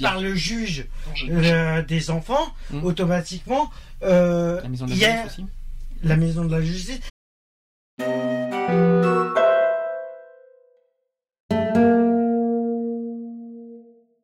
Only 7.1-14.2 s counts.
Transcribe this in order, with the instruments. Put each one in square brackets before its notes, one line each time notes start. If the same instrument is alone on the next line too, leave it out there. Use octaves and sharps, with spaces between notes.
[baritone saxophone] C3 [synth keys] B3 [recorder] D#5
[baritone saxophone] G3 [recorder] F#5
[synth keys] F3 G4 [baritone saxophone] B3
[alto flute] F#4 [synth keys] A#4 [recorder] E6
[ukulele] B4 C5 E5
[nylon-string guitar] A3
A#3